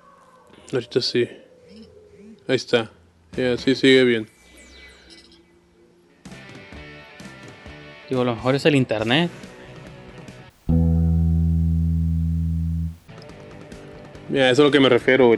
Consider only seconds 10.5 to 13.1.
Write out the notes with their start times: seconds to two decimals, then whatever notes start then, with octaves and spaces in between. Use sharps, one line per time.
10.69 E2 B3